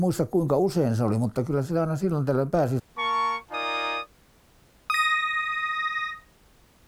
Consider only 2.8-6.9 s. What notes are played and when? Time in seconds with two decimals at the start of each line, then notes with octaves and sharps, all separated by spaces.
2.97 A#3 A#4 A5 C#6
3.51 D#4 F4 A#4 D5 G#5 D#6
4.90 D#6 A#6